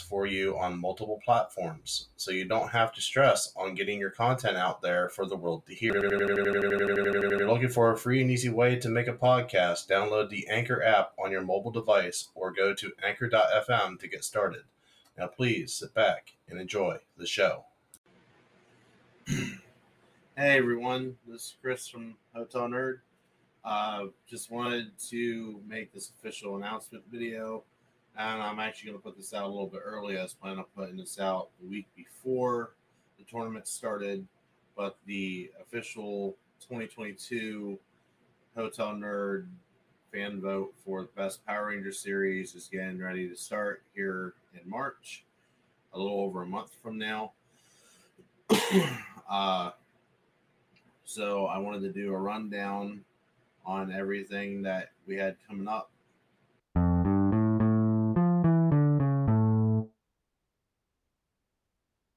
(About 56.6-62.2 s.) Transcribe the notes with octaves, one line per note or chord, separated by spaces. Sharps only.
F2
G2
A2
A2
F3
E3
D3
C#3
A2